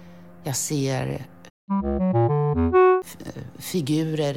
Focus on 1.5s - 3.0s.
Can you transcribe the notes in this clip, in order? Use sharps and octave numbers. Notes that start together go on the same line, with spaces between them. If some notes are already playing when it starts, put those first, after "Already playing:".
G3
C#2
F#3
A#2
D3
E2
F#4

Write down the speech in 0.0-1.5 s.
Jag ser